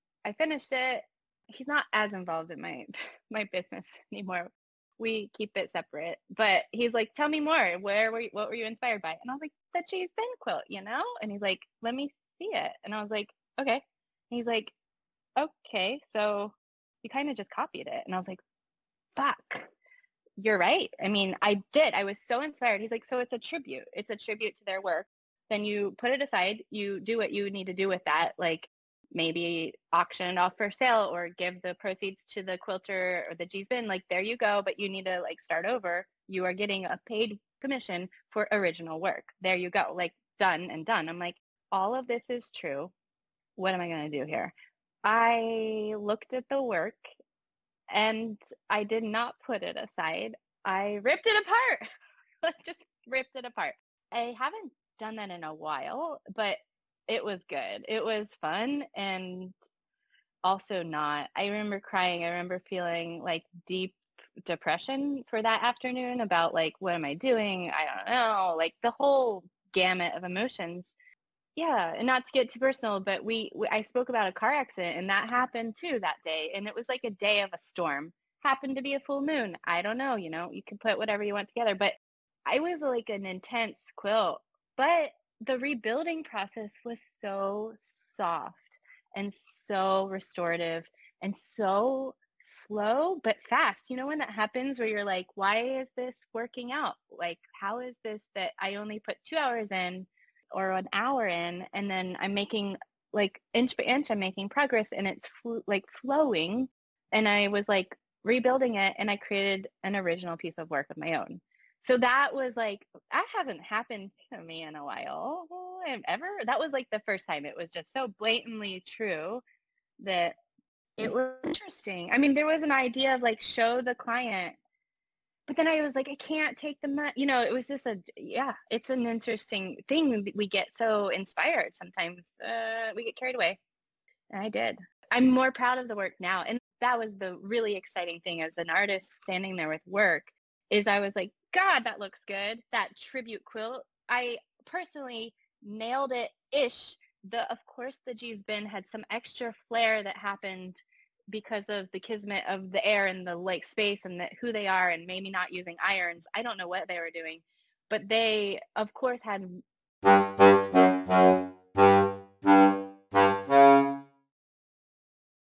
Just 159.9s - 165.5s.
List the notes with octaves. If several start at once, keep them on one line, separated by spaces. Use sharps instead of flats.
G2
G2
F#2
F#2
G2
G2
G2
C#3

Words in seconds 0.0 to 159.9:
I finished it. He's not as involved in my my business anymore. We keep it separate. But he's like, "Tell me more. Where were you, what were you inspired by?" And I was like, "The Gee's Bend quilt, you know." And he's like, "Let me see it." And I was like, "Okay." And he's like, "Okay, so you kind of just copied it." And I was like, fuck, you're right. I mean, I did. I was so inspired. He's like, so it's a tribute. It's a tribute to their work. Then you put it aside. You do what you need to do with that. Like maybe auction it off for sale or give the proceeds to the quilter or the Gee's Bend. Like there you go. But you need to like start over. You are getting a paid commission for original work. There you go. Like done and done. I'm like, all of this is true. What am I going to do here? I looked at the work and I did not put it aside. I ripped it apart. Just ripped it apart. I haven't done that in a while, but it was good. It was fun and also not. I remember crying. I remember feeling like deep depression for that afternoon about like, what am I doing? I don't know. Like the whole gamut of emotions yeah, and not to get too personal, but we, we I spoke about a car accident and that happened too that day. And it was like a day of a storm. Happened to be a full moon. I don't know, you know, you can put whatever you want together. But I was like an intense quilt. But the rebuilding process was so soft and so restorative and so slow but fast. You know when that happens where you're like, why is this working out? Like, how is this that I only put two hours in or an hour in and then I'm making like inch by inch I'm making progress and it's fl- like flowing and I was like rebuilding it and I created an original piece of work of my own. So that was like that hasn't happened to me in a while ever. That was like the first time it was just so blatantly true that it was interesting. I mean, there was an idea of like show the client but then I was like, I can't take the money. You know, it was just a, yeah, it's an interesting thing. We get so inspired sometimes. Uh, we get carried away. And I did. I'm more proud of the work now. And that was the really exciting thing as an artist standing there with work is I was like, God, that looks good. That tribute quilt. I personally nailed it ish. The, of course, the Gee's Bend had some extra flair that happened because of the kismet of the air and the like space and the, who they are and maybe not using irons. I don't know what they were doing, but they of course had